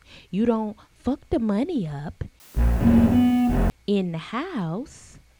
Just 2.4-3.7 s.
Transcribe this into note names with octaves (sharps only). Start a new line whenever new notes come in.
A#1
D1 F#2 A2 A#3
B3
F1